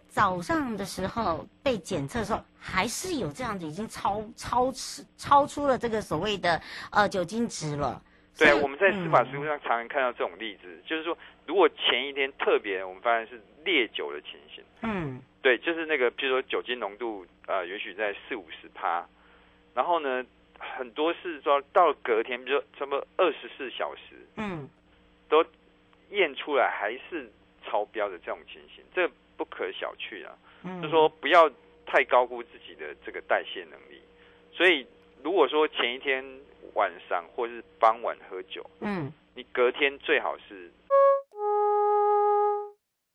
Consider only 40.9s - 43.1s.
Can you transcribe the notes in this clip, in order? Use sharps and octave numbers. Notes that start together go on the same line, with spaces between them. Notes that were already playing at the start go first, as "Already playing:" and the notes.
Already playing: C#5
G#4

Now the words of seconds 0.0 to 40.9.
早上的时候被检测的时候，还是有这样子，已经超超出超出了这个所谓的呃酒精值了。对，我们在司法实务上常常看到这种例子，嗯、就是说，如果前一天特别，我们发现是烈酒的情形。嗯，对，就是那个，比如说酒精浓度呃，也许在四五十趴，然后呢，很多是说到了隔天，比如说差不多二十四小时，嗯，都验出来还是超标的这种情形，这。不可小觑啊！嗯、就是说不要太高估自己的这个代谢能力。所以，如果说前一天晚上或是傍晚喝酒，嗯，你隔天最好是